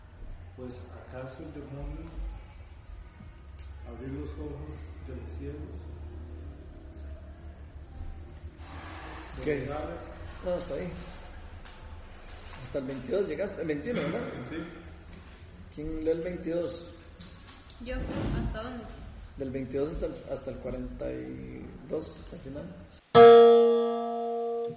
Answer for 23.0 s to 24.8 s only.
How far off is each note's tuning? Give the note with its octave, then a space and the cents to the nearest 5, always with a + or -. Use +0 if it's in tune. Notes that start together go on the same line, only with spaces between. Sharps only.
A#3 +0 E5 -25 G#5 +0